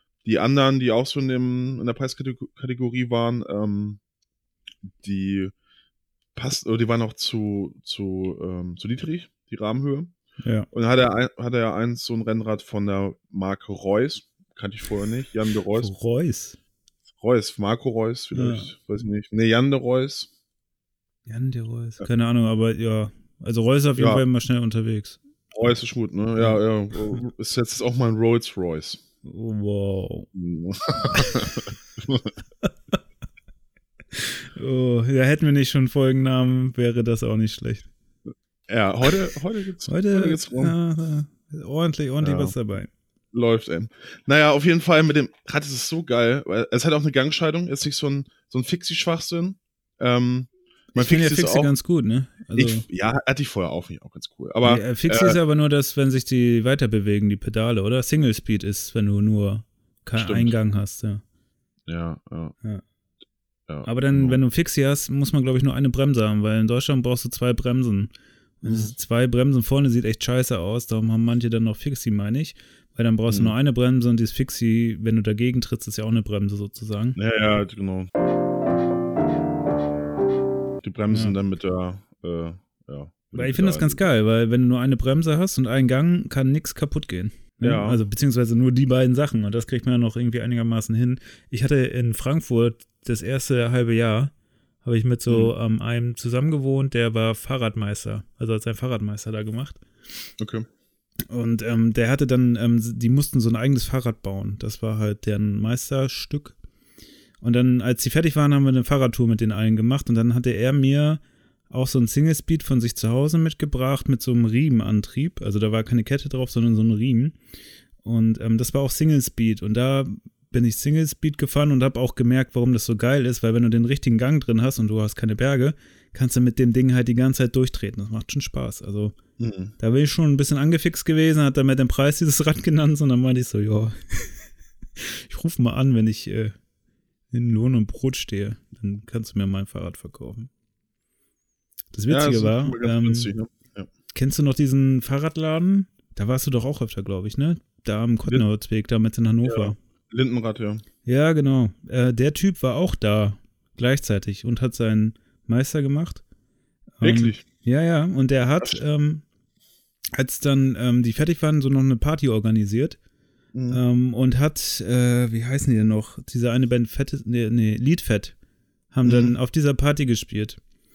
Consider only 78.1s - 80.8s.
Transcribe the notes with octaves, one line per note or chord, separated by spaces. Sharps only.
C3 F3 A#3 D4 C5
E5
A#2 F3 C4 D5
D5
E2 D3 G3 A#3 E5
D2 D3 A3 D4 D5
C3 G3 D4 G4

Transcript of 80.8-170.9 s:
Die Bremsen dann mit der, äh, ja. Weil ich finde das ganz geil, weil wenn du nur eine Bremse hast und einen Gang, kann nichts kaputt gehen. Ja. Also beziehungsweise nur die beiden Sachen und das kriegt man ja noch irgendwie einigermaßen hin. Ich hatte in Frankfurt das erste halbe Jahr, habe ich mit so mhm. ähm, einem zusammengewohnt, der war Fahrradmeister, also hat sein Fahrradmeister da gemacht. Okay. Und ähm, der hatte dann, ähm, die mussten so ein eigenes Fahrrad bauen. Das war halt deren Meisterstück. Und dann, als sie fertig waren, haben wir eine Fahrradtour mit den allen gemacht und dann hatte er mir auch so ein Single Speed von sich zu Hause mitgebracht mit so einem Riemenantrieb. Also da war keine Kette drauf, sondern so ein Riemen. Und ähm, das war auch Single Speed. Und da bin ich Single Speed gefahren und habe auch gemerkt, warum das so geil ist, weil wenn du den richtigen Gang drin hast und du hast keine Berge, kannst du mit dem Ding halt die ganze Zeit durchtreten. Das macht schon Spaß. Also mhm. da bin ich schon ein bisschen angefixt gewesen, hat er mir den Preis dieses Rad genannt und dann meinte ich so, ja, ich rufe mal an, wenn ich, äh, in Lohn und Brot stehe, dann kannst du mir mein Fahrrad verkaufen. Das Witzige das war, ähm, günstig, ne? kennst du noch diesen Fahrradladen? Da warst du doch auch öfter, glaube ich, ne? Da am Kottenholzweg, da mit in Hannover. Lindenrad, ja. Ja, genau. Äh, der Typ war auch da gleichzeitig und hat seinen Meister gemacht. Ähm, Wirklich? ja, ja. Und der hat, ähm, als dann ähm, die fertig waren, so noch eine Party organisiert Mhm. ähm, und hat, äh, wie heißen die denn noch? Diese eine Band Fett, nee, nee Liedfett, haben Mhm. dann auf dieser Party gespielt.